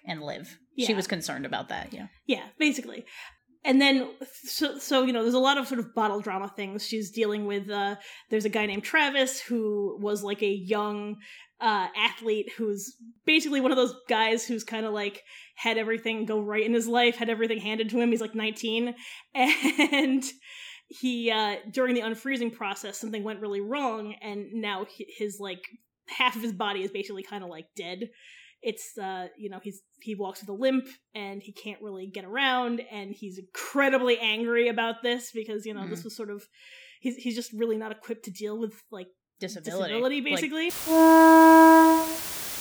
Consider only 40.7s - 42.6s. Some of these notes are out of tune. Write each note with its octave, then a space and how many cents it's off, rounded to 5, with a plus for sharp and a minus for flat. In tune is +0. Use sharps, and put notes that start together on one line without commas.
E4 -35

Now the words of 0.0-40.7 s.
and live. She was concerned about that. Yeah, Yeah, basically. And then, so, so, you know, there's a lot of sort of bottle drama things. She's dealing with, uh, there's a guy named Travis who was like a young, uh, athlete who's basically one of those guys who's kind of like had everything go right in his life, had everything handed to him. He's like 19. And he, uh, during the unfreezing process, something went really wrong. And now his, like, half of his body is basically kind of like dead it's uh you know he's he walks with a limp and he can't really get around and he's incredibly angry about this because you know this Mhm. was sort of he's he's just really not equipped to deal with like disability, Disability, Like, basically.